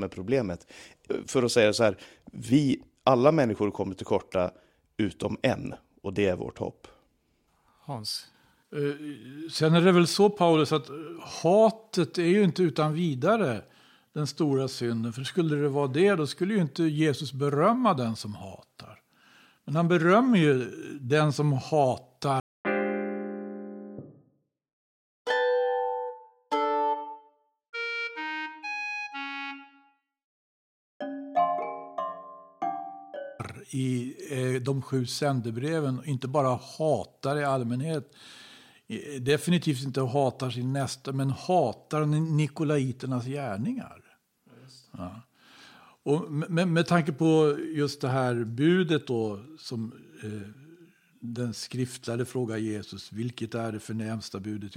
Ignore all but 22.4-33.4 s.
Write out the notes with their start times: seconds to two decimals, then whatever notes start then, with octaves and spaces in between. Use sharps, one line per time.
22.65 G#3 D4 F4 G4 C5
25.27 B4 G5 A5
26.52 D4 A4
27.74 A#4
28.16 D#4
28.63 G#5
29.13 C#4
31.01 C#4 D5
31.35 D#5 F5 G#5 C6
31.58 G4 A#4 G#5
31.98 D5 E5 C6 D6
32.62 D4 D#4 F5 G5 D6
33.14 C#5 D5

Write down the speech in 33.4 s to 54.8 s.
i eh, de sju sändebreven. Inte bara hatar i allmänhet. Eh, definitivt inte hatar sin nästa, men hatar nikolaiternas gärningar. Ja. Och med, med tanke på just det här budet då, som eh, den skriftlärde frågar Jesus, vilket är det förnämsta budet